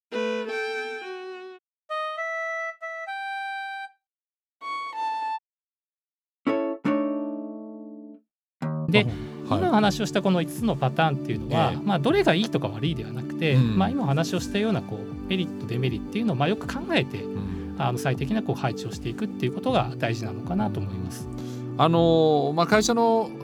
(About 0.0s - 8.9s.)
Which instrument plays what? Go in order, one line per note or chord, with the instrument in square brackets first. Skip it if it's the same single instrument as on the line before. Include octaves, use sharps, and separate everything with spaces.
[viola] A3 B4
A4 G5
F#4
[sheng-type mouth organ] D#5
E5
E5
G5
[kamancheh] C#6
A5
[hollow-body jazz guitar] C#4 E4 A4 C#5
A3 D4 D#4 C#5
D#2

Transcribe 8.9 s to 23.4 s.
で 今お話をしたこの5つのパターンっていうのは、まあ、どれがいいとか悪いではなくて、まあ、今お話をしたようなこうメリットデメリットっていうのをまあよく考えて、あの最適なこう配置をしていくっていうことが大事なのかなと思います。あのまあ、会社の